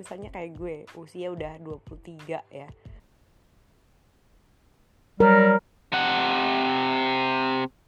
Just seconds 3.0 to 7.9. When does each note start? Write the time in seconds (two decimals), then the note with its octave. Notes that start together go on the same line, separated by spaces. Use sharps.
5.20 F#3 G3 A#4
5.92 C3 F#5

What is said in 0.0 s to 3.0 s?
misalnya kayak gue usia udah 23 ya.